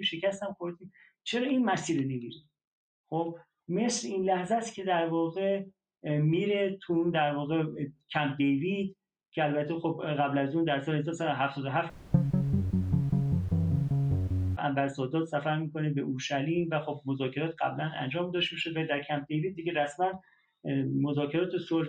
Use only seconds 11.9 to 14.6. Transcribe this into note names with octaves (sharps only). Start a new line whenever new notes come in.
C#3 F3
C#3 F#3
F#2 G3
F#2 F#3
C#3 F3
C#3 F#3
F#2 F3
F#2 E3
C#3
C#3
F#2
F#2